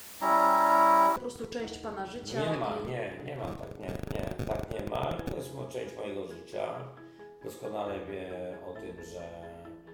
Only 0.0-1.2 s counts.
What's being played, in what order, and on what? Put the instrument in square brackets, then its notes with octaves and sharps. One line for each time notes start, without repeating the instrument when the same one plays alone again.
[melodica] G3 C#4 E4 A#5